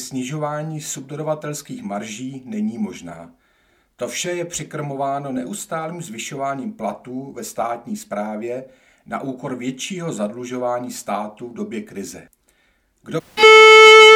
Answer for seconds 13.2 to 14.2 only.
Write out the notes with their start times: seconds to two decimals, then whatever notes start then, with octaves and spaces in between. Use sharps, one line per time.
13.39 A4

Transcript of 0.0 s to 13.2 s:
snižování subdodavatelských marží není možná. To vše je přikrmováno neustálým zvyšováním platů ve státní správě na úkor většího zadlužování státu v době krize. Kdo